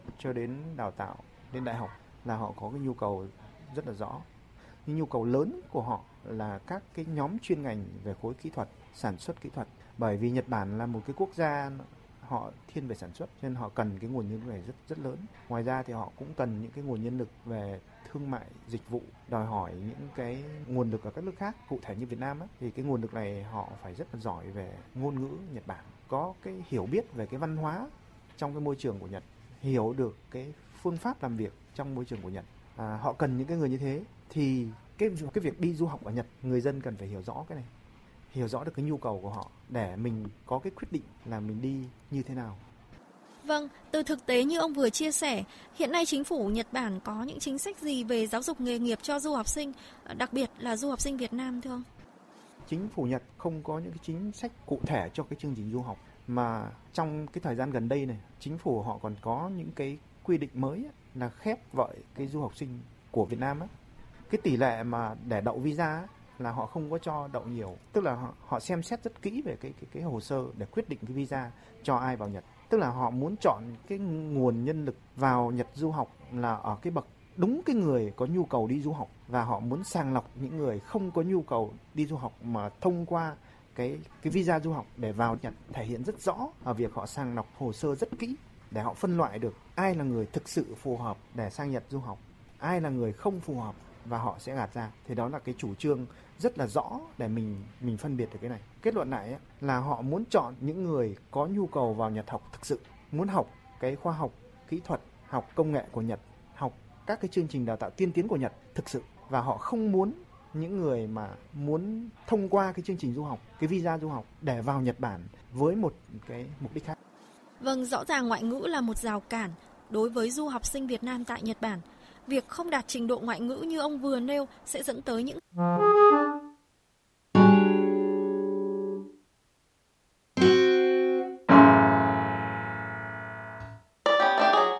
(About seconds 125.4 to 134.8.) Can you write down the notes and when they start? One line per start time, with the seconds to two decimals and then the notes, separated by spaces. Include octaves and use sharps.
125.54 F3
125.78 G#4
125.94 G#4
126.11 D4
127.35 G3 D4 F#4 G#4 C#5
130.37 C4 F#4
131.49 A1 F#2 C#3 C6
134.06 D5
134.20 B3 C#4 G4
134.38 A3 D4 G4
134.53 F#3 G#4